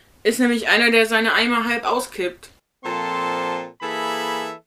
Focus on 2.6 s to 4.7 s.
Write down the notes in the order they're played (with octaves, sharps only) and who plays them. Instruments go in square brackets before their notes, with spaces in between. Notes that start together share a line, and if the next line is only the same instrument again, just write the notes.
[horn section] A#2 F3 C4 A4 A5 C6
E3 A#3 G#4 A4 E5 B5